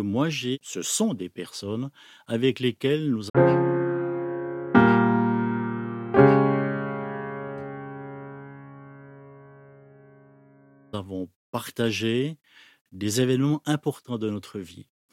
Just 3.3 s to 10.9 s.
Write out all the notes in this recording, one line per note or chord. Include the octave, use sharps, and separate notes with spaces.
C#3 F3 C4
A#2 G3 A#3
C#3 G#3 C#4 G4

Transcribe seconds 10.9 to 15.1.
avons partagé des événements importants de notre vie.